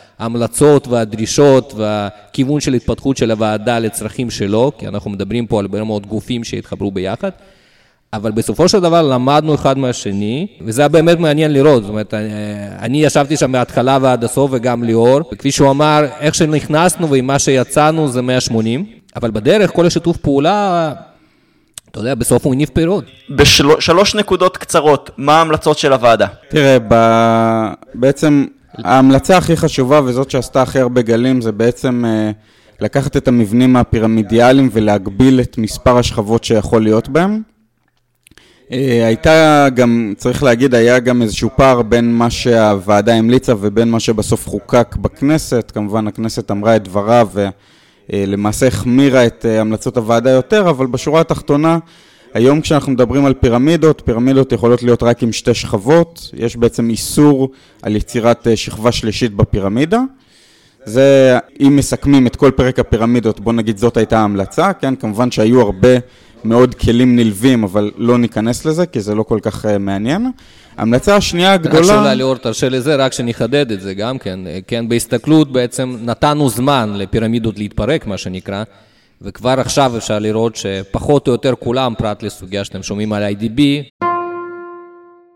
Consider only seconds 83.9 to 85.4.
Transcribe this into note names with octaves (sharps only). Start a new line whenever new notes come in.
F4